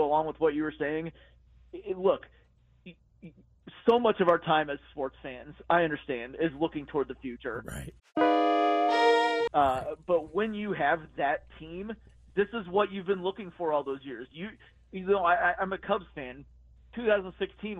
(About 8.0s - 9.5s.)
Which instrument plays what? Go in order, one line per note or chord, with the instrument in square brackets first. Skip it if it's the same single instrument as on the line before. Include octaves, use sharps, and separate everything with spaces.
[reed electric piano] D#4 B4 [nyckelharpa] G#4 D5 [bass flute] F5
[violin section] A#4